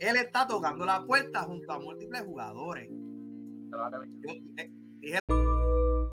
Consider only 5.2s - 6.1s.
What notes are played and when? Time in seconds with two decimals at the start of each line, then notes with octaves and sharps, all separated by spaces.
5.29 A#1 D#4 B4 D6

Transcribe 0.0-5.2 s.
Él está tocando la puerta junto a múltiples jugadores. Dije